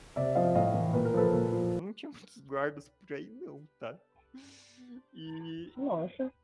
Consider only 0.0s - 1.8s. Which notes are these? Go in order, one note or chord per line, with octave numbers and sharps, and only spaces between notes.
C3 D5 E5
F3 D#5 F5
A2 D#5 F5
E3
A#2 B4
A#4
F3 A4 B4
A#2
F3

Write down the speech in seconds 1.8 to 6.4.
Não tinha muitos guardas por aí, não, tá? E, Nossa.